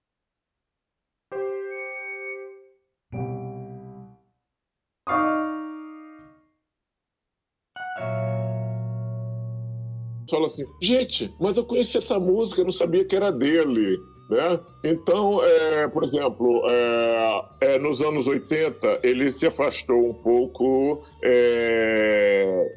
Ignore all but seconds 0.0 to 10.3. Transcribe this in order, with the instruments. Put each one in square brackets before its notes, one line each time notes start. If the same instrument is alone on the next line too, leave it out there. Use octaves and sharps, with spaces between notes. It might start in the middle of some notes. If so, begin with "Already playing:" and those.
[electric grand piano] G4 C5
[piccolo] C#7
[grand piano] C2 G4 D7 [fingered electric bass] B2
[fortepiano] D#4 D5 F5 C#6 D#6
[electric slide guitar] F#5
A#2 F#3 C#5 E5 F5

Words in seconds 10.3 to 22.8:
falam assim: gente, mas eu conheci essa música, eu não sabia que era dele. Né? Então, é, por exemplo, é, é, nos anos 80, ele se afastou um pouco é,